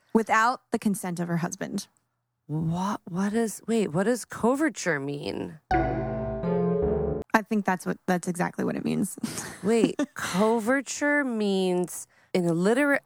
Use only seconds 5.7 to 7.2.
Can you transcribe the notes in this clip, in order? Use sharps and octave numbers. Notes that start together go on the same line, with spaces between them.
A1 C3 E3 F#5
F3 G#4 A4 C#5
D2 D#3